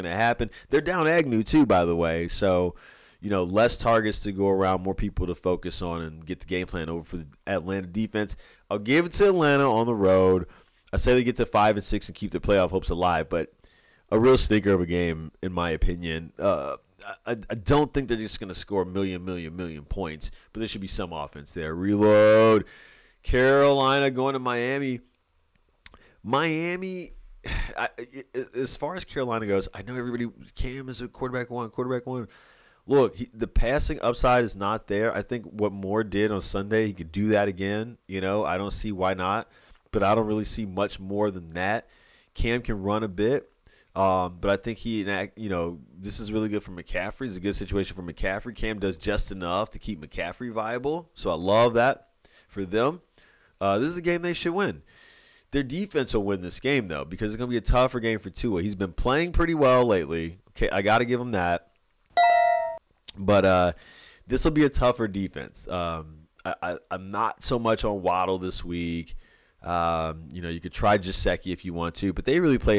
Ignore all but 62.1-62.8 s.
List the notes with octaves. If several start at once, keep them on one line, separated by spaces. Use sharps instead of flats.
F5
A#5
E5